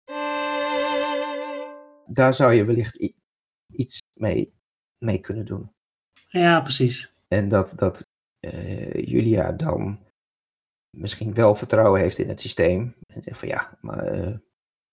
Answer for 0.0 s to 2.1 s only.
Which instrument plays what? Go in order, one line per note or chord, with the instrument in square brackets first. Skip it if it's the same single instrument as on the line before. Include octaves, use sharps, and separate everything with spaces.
[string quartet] D4 C5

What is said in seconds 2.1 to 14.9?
daar zou je wellicht iets mee, mee kunnen doen. Ja, precies. En dat, dat Julia dan misschien wel vertrouwen heeft in het systeem. En zegt van ja, maar